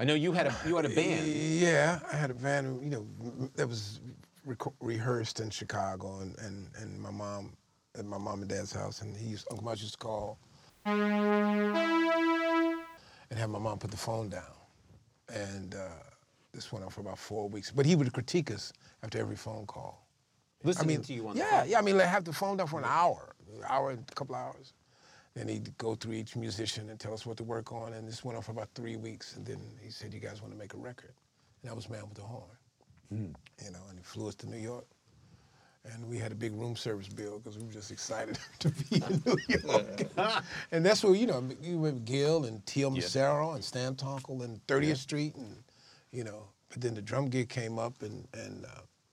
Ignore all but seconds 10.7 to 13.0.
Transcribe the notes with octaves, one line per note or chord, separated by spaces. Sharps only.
G#3
E4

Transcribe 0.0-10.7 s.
I know you had a you had a band. Yeah, I had a band, you know, that was reco- rehearsed in Chicago, and, and, and my mom, at my mom and dad's house, and he used, Uncle Mike used to call